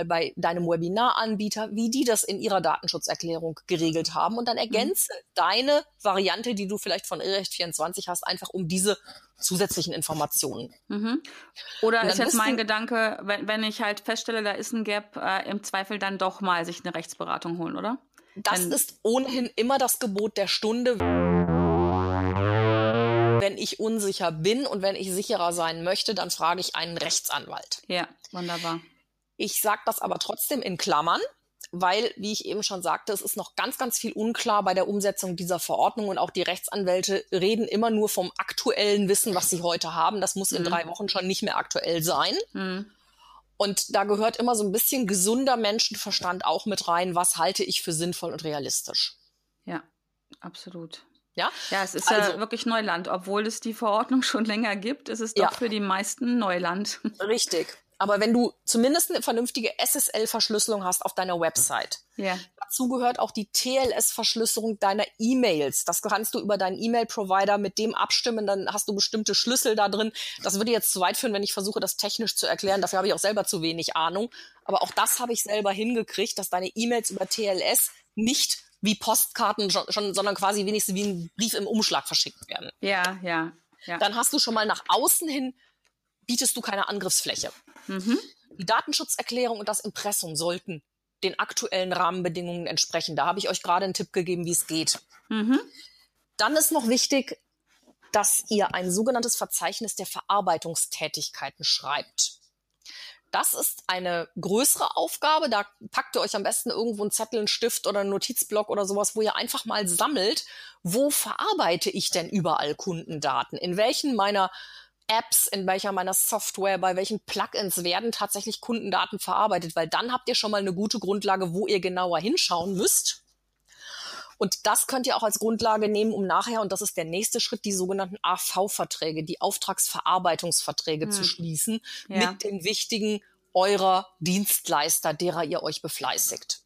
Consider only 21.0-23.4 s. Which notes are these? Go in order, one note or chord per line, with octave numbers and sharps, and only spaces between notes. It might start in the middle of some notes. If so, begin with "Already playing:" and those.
Already playing: F2
E2
F2
E2
F2
F#2
G2
G#2
A2
A#2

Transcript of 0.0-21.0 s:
bei deinem Webinaranbieter, wie die das in ihrer Datenschutzerklärung geregelt haben und dann mhm. ergänze mhm. deine Variante, die du vielleicht von Irrecht 24 hast, einfach um diese zusätzlichen Informationen. Mhm. Oder ist jetzt mein Gedanke, wenn, wenn ich halt feststelle, da ist ein Gap, äh, im Zweifel dann doch mal sich eine Rechtsberatung holen, oder? Das wenn, ist ohnehin immer das Gebot der Stunde.